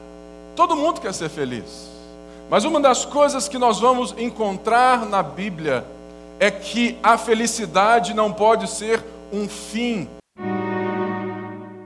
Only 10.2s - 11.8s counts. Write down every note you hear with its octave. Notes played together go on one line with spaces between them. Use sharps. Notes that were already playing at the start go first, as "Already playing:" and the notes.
A2 G3 D#4 F#4